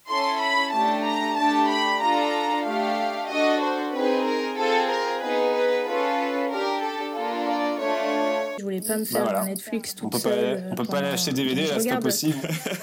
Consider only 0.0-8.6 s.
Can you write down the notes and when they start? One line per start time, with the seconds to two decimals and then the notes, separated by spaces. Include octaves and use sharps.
0.08 C#4 E4 A4 C6
0.41 B5
0.72 A3 D4 G4 A5
1.05 A#5
1.37 A3 D4 G4 A5
1.70 B5
2.01 D4 F4 A4 A#5
2.65 A3 D4 G4 F5
3.29 D4 F#4 A4 D#5
3.61 C5
3.93 C4 D#4 G#4 B4
4.25 A#4
4.58 C4 F4 G#4 A4
4.91 A#4
5.22 B3 D#4 G#4 B4
5.54 B4
5.86 C#4 F4 A4 B4
6.50 D4 G4 A#4
6.82 A4
7.15 A#3 D4 F4 A4
7.46 D5
7.79 A3 D4 F4 C#5